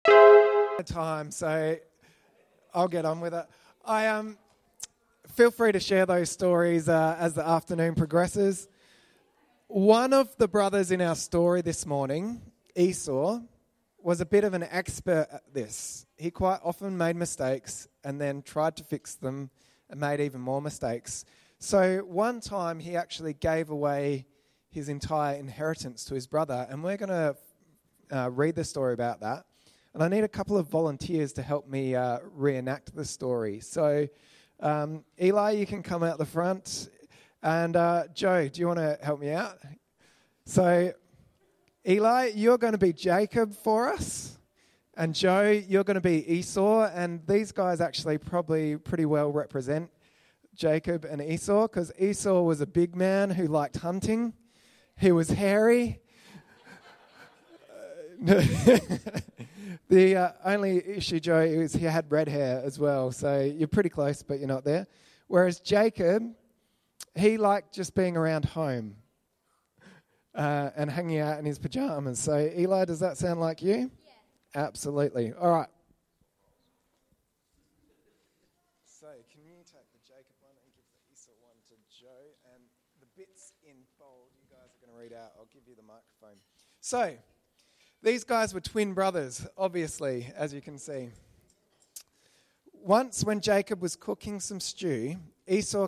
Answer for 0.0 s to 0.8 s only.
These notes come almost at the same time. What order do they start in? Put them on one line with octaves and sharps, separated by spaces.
E5 G#4 C5